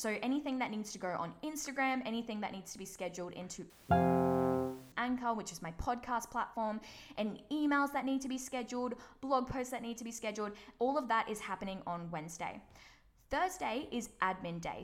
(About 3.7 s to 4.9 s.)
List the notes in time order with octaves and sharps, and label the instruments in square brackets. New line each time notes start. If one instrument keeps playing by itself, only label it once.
[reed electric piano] F2 F5 G#5 [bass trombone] C3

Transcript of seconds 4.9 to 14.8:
Anchor which is my podcast platform, any emails that need to be scheduled, blog posts that need to be scheduled. All of that is happening on Wednesday. Thursday is admin day.